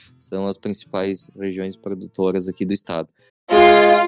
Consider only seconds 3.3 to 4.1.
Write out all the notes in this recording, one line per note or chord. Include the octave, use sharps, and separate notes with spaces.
G#3 F4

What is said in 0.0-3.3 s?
São as principais regiões produtoras aqui do estado.